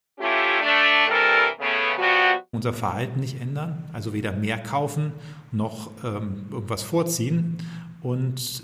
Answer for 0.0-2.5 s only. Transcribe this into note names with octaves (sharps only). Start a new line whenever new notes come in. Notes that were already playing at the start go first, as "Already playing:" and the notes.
A3 C#4 E4 F4 G4
A3 D4
G2 C3 E3 G3 A4 A#4
C#3 A3 B3
F3 G3 B3 F#4